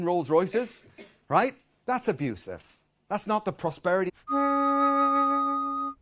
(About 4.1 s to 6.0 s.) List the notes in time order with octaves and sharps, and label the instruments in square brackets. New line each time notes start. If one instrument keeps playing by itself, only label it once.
[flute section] C#4 D#6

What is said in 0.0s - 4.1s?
Rolls Royces, right? That's abusive. That's not the prosperity